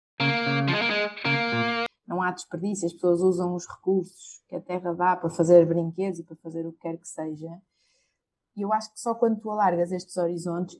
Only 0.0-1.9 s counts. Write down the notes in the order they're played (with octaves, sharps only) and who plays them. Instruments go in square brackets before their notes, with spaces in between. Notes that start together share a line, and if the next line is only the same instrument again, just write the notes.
[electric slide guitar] C#3 [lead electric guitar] A#3
[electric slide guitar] C#3
[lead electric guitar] F3
G#3
A#3
G#3
[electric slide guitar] C#3 [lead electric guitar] A#3
[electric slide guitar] A#2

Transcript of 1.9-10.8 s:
não há desperdício, as pessoas usam os recursos que a terra dá para fazer brinquedos e para fazer o que quer que seja. E eu acho que só quando tu alargas estes horizontes,